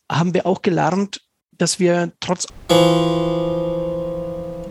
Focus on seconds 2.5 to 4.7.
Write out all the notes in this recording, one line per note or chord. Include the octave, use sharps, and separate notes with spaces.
E3 F3